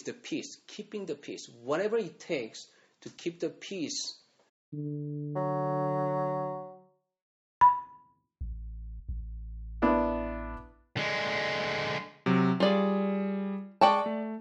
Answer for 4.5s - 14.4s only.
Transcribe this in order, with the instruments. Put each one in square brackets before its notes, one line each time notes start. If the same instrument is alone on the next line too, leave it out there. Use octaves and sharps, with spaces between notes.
[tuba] D3
[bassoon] F#3
[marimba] B5
[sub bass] A1
A1
[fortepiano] B3 D4 E4
[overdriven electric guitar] D3 G#3
[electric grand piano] C3 F#3
[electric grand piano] G3 G#4 [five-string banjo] F4 D5
[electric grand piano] G#3 C#6 D6 [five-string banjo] D5 G5 A5
[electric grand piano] A3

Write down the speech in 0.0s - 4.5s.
the peace, keeping the peace. Whatever it takes to keep the peace